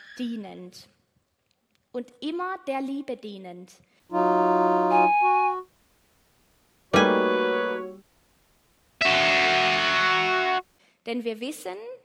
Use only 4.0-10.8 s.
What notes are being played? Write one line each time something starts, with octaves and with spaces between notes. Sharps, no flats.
F#3 D#4 F4
G#5
F#4
G3 A3 A#3 D#4 F#4 B4 C#5 G#5
F#4 E5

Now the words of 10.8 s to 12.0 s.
Denn wir wissen,